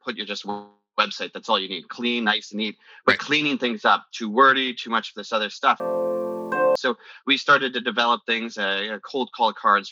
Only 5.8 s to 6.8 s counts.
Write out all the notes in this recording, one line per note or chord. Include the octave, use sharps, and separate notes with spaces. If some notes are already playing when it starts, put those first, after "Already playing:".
Already playing: C3 F3 A3 D5
D3 A3 C5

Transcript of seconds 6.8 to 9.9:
So we started to develop things, uh, cold call cards.